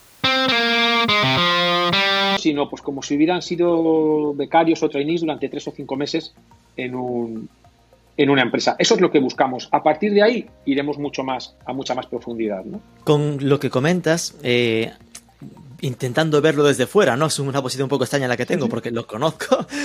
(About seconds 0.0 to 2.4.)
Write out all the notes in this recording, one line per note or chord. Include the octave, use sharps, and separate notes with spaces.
C4
C4
A#3
G#3
C3
F3
G3